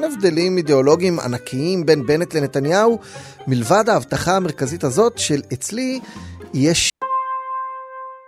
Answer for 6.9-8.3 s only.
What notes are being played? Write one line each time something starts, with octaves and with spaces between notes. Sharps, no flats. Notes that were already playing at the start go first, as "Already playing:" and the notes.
C5